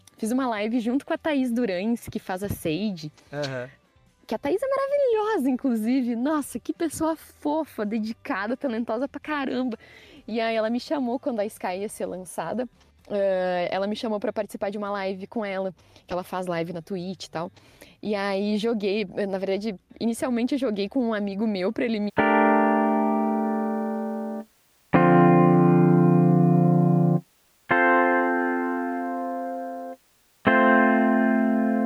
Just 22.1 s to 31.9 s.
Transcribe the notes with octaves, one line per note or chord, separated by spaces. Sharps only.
A3 D4 G4 A#4
D3 F3 C4 F4
C4 F4 A4 C5
A3 C4 F4 C5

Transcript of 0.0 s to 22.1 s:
fiz uma live junto com a Thaís Durães, que faz a Sage. Aham. Que a Thaís é maravilhosa, inclusive. Nossa, que pessoa fofa, dedicada, talentosa pra caramba. E aí ela me chamou quando a Sky ia ser lançada. ah, ela me chamou pra participar de uma live com ela, que ela faz live na Twitch e tal. E aí joguei, na verdade, inicialmente eu joguei com um amigo meu pra ele me